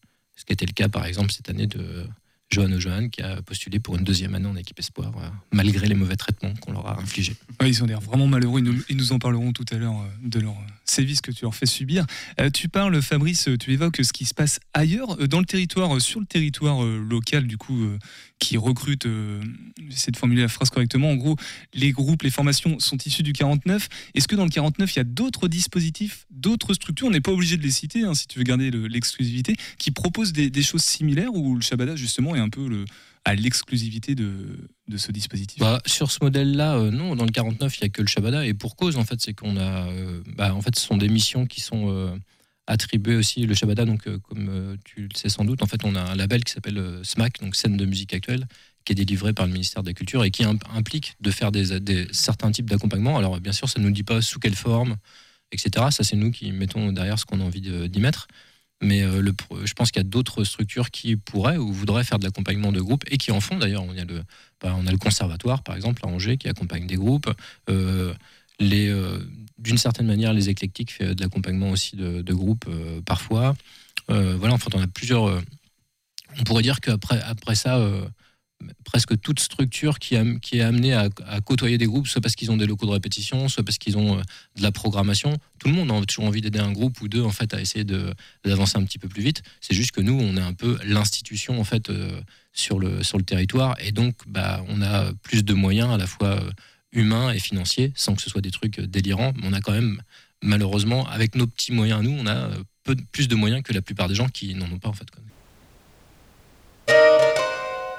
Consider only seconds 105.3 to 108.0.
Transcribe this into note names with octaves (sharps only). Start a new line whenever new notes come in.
D4 D#4 A#4 D5
D4 A#4
C5 F#5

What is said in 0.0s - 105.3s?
ce qui était le cas par exemple cette année de Johan O'Johan qui a postulé pour une deuxième année en équipe espoir euh, malgré les mauvais traitements qu'on leur a infligés. Ils ont l'air vraiment malheureux. Ils nous, ils nous en parleront tout à l'heure euh, de leurs euh, sévices que tu leur fais subir. Euh, tu parles, Fabrice, tu évoques ce qui se passe ailleurs, euh, dans le territoire, euh, sur le territoire local, du coup, qui recrute. J'essaie de formuler la phrase correctement. En gros, les groupes, les formations sont issus du 49. Est-ce que dans le 49, il y a d'autres dispositifs, d'autres structures? On n'est pas obligé de les citer, hein, si tu veux garder le- l'exclusivité, qui proposent des, des choses similaires où le Shabada, justement, est un peu le, à l'exclusivité de, ce dispositif? Bah, sur ce modèle-là, euh, non. Dans le 49, il n'y a que le Shabada. Et pour cause, en fait, c'est qu'on a. euh, bah, en fait, ce sont des missions qui sont euh, attribuées aussi. Le Shabada, donc, comme tu le sais sans doute, en fait, on a un label qui s'appelle SMAC, donc Scène de musique actuelle, qui est délivré par le ministère de la Culture et qui im- implique de faire des, des- certains types d'accompagnement. Alors, bien sûr, ça ne nous dit pas sous quelle forme, etc. Ça, c'est nous qui mettons derrière ce qu'on a envie d'y mettre. Mais euh, je pense qu'il y a d'autres structures qui pourraient ou voudraient faire de l'accompagnement de groupe et qui en font d'ailleurs. On, a le- bah, on a le conservatoire, par exemple, à Angers, qui accompagne des groupes. Euh, euh, d'une certaine manière, les éclectiques fait de l'accompagnement aussi de, groupes parfois. Voilà, enfin, on a plusieurs. on pourrait dire qu'après après ça, presque toute structure qui, est amenée à, côtoyer des groupes, soit parce qu'ils ont des locaux de répétition, soit parce qu'ils ont euh, de la programmation. Tout le monde a toujours envie d'aider un groupe ou deux en fait à essayer d'avancer un petit peu plus vite. C'est juste que nous, on est un peu l'institution en fait euh, sur le sur territoire et donc bah on a plus de moyens à la fois euh, humains et financiers, sans que ce soit des trucs délirants. Mais on a quand même malheureusement avec nos petits moyens nous, on a plus de moyens que la plupart des gens qui n'en ont pas en fait.